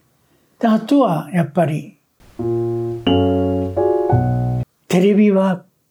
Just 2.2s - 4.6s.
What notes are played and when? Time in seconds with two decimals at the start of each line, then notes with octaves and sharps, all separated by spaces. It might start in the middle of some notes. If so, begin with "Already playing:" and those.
2.39 A#2
3.07 F#2 C#4 A4 F5 F7 F#7
3.77 F4 F#4 G#4 D5 G#5
4.10 B1 F#5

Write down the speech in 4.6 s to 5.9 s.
テレビは